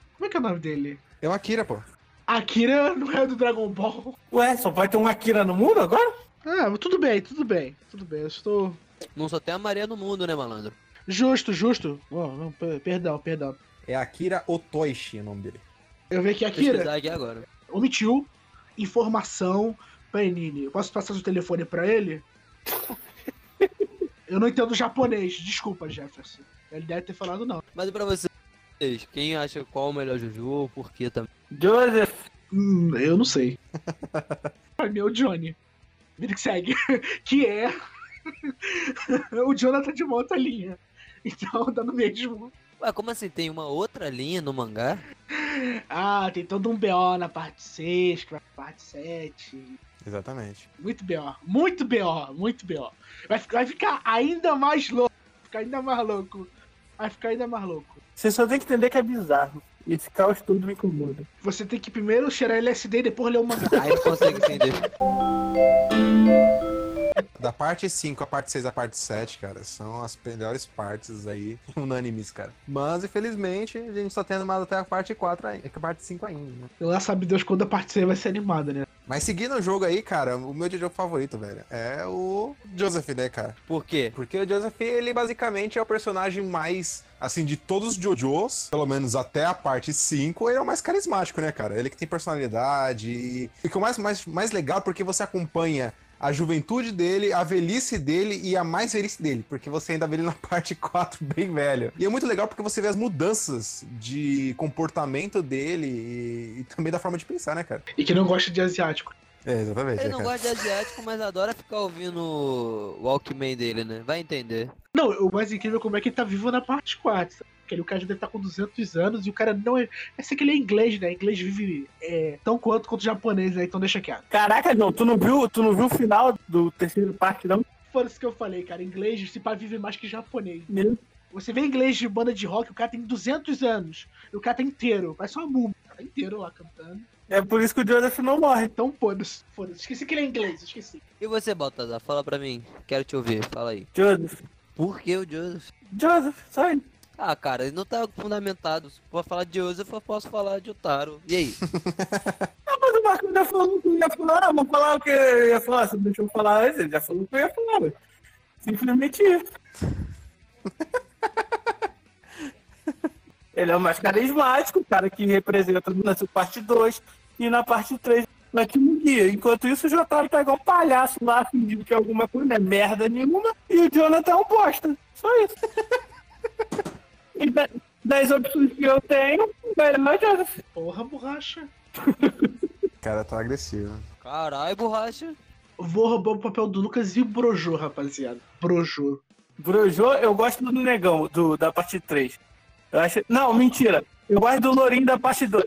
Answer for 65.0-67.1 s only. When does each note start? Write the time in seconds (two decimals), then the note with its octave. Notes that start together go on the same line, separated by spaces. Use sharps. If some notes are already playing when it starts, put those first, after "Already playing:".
Already playing: G3 C4
65.20 E4
65.55 C5 E5
65.90 A3 D4 E4
66.26 C5 E5
66.61 E4
66.96 D5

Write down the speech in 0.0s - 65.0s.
é que é o nome dele? É o Akira, pô. Akira não é do Dragon Ball. Ué, só vai ter um Akira no mundo agora? Ah, mas tudo bem, tudo bem. Tudo bem, eu estou. Não só tem a Maria no mundo, né, malandro? Justo, justo. Oh, não, per- perdão, perdão. É Akira Otoishi o nome dele. Eu vi que Vou Akira aqui agora. omitiu informação Panini. Eu posso passar o telefone pra ele? Eu não entendo japonês, desculpa, Jefferson. Ele deve ter falado não. Mas e pra vocês? Quem acha qual o melhor Jojo? Por quê também? Joseph. Hum, eu não sei. pra mim é o Johnny. Vida que segue. que é. o Jonathan de uma outra linha. Então dá no mesmo. Ué, como assim? Tem uma outra linha no mangá? Ah, tem todo um BO na parte 6, que vai pra parte 7. Exatamente. Muito BO. Muito BO, muito BO. Vai, vai ficar ainda mais louco. Vai ficar ainda mais louco. Vai ficar ainda mais louco. Você só tem que entender que é bizarro. Esse caos tudo me incomoda. Você tem que primeiro cheirar LSD e depois ler o mangá. Aí não consegue entender.